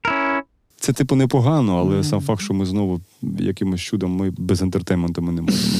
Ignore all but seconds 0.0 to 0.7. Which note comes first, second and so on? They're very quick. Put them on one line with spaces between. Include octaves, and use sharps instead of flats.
A#4 E4 C#4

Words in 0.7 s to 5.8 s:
Це типу непогано, але сам факт, що ми знову якимось чудом ми без ентертейменту ми не можемо.